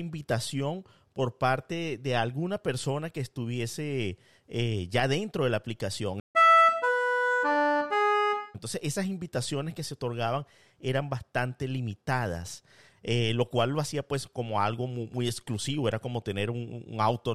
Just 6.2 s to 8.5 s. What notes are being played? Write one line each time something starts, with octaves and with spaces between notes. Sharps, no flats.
E5
B4
D4
G#4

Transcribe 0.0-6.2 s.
invitación por parte de alguna persona que estuviese eh, ya dentro de la aplicación.